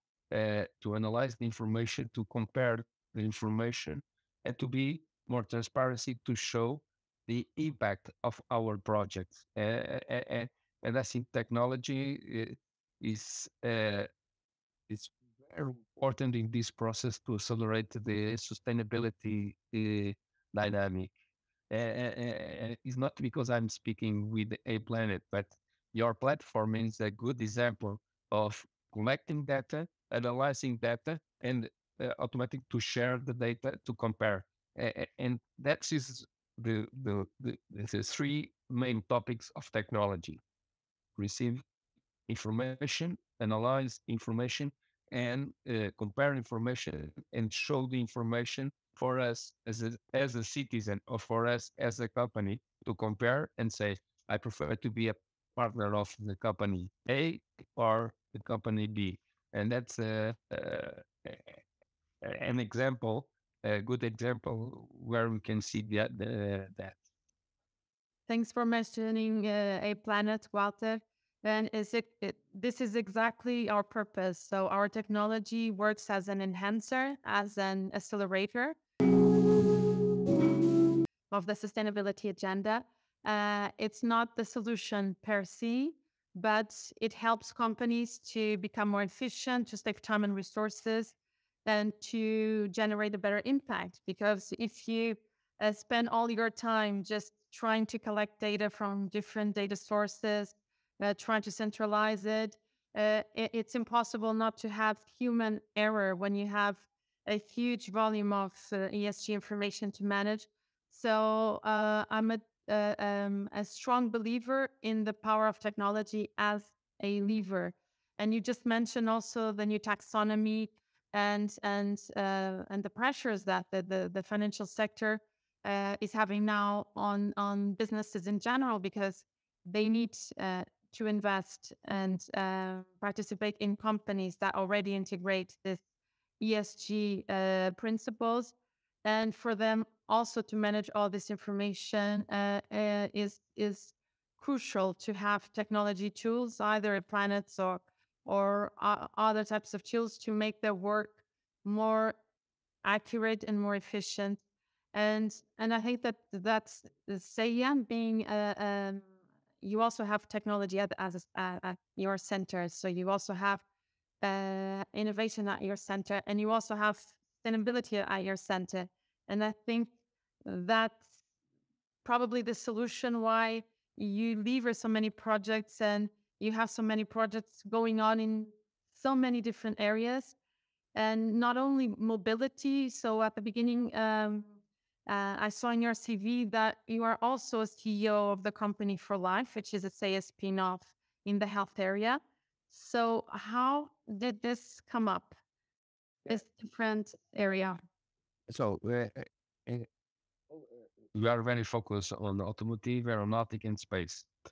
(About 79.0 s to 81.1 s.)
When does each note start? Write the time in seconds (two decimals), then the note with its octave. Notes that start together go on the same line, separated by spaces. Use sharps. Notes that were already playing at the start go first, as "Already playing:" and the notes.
Already playing: C2 C3 F#3 G#4
79.56 C2 C3 F#3
80.26 C#3 G#3 C4 E4 F#4 C#5
80.36 D#4
80.45 E4
80.62 E4